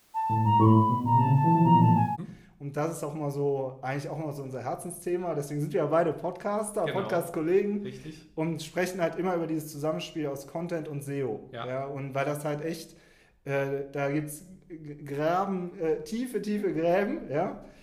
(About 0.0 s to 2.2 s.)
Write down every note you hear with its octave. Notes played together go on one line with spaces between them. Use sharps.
A5
A2
G#2 A#5
A2 C#6
B5
B2
A#2 A#5
C3
A5
C#3
A5
E3
F3
B2 A#5
A#2
A2 A5
G#5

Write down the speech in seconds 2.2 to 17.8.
Mhm. Und das ist auch immer so, eigentlich auch immer so unser Herzensthema. Deswegen sind wir ja beide Podcaster, genau. Podcast-Kollegen. Richtig. Und sprechen halt immer über dieses Zusammenspiel aus Content und SEO. Ja. ja und weil das halt echt, äh, da gibt es Graben, äh, tiefe, tiefe Gräben, ja.